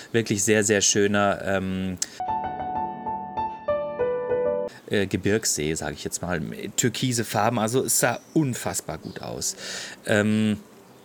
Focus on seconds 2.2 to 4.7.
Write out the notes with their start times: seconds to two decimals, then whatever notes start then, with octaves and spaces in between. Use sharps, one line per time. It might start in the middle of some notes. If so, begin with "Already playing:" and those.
Already playing: F#5
2.28 A5
2.44 F#5
2.60 F#5
2.75 A5
3.06 A5
3.37 A5
3.68 D5
3.99 B4
4.29 B4
4.45 D5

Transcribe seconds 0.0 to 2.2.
wirklich sehr, sehr schöner ähm,